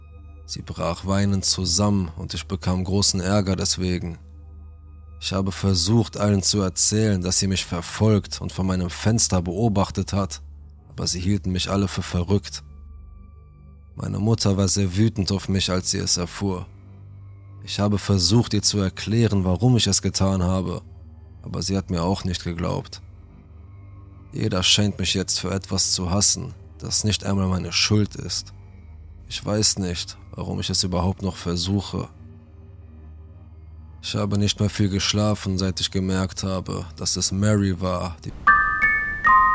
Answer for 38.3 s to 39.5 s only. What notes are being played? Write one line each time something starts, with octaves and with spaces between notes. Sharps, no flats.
D6 D#6 G6 A6
A6 C#7
C6 D#6 A#6